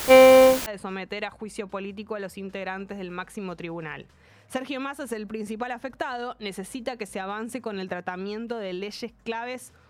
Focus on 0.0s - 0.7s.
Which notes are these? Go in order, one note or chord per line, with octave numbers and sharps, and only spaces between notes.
C4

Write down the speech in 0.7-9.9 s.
de someter a juicio político a los integrantes del máximo tribunal. Sergio Massa es el principal afectado, necesita que se avance con el tratamiento de leyes claves